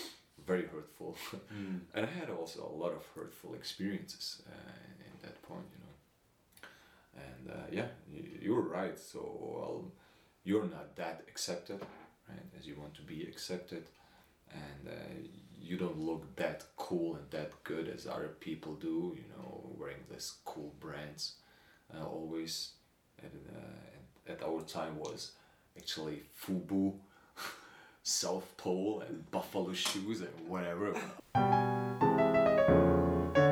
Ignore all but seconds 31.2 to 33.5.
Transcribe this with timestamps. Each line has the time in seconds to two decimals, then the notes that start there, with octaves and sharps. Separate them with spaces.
31.35 B2 G3 G5
31.52 G#5
32.01 C3 E3 G#3 A5
32.18 E5
32.34 E5
32.46 D#5
32.58 C#5
32.68 E2 C#3 F3 A3
33.35 D3 C#5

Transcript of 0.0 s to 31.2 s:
very hurtful Mm. and i had also a lot of hurtful experiences uh, in that point you know and uh, yeah, you, you're right. So well, you're not that accepted, right? As you want to be accepted, and uh, you don't look that cool and that good as other people do. You know, wearing this cool brands, uh, always. And uh, at our time was actually Fubu, South Pole, and Buffalo shoes and whatever.